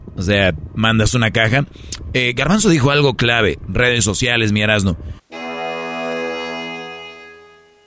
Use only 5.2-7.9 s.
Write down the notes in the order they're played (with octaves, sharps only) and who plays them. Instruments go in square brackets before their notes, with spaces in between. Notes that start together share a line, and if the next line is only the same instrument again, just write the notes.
[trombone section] E2 [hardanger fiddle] G#4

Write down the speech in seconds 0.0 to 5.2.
O sea, mandas una caja. Eh, Garbanzo dijo algo clave, redes sociales, mi Erasno.